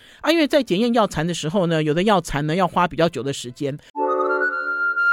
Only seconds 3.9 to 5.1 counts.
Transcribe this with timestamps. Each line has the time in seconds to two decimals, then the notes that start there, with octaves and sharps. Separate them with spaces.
3.95 D4 F#4 A4 C5 A5
4.07 D#6
4.18 D#6
4.25 E6
4.28 F6
4.40 F#6
4.52 F6
4.96 F6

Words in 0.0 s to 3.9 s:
啊，因为在检验药残的时候呢，有的药残呢要花比较久的时间。